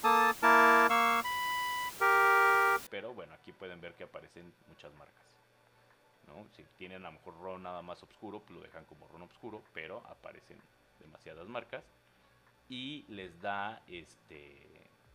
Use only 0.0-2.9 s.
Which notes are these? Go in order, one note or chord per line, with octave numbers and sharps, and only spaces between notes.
A#3 A4 A5 D#6
A#3 E4 A#4 A5
A#3 F5 C#6 E6
B5
G4 A#4